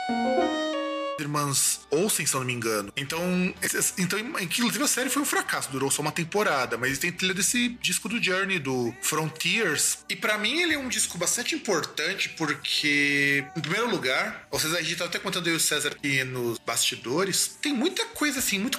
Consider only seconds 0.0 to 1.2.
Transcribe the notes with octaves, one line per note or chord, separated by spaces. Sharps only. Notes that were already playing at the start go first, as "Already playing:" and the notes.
Already playing: F#5
A#3
C4
F4
D#4 D#5
C#5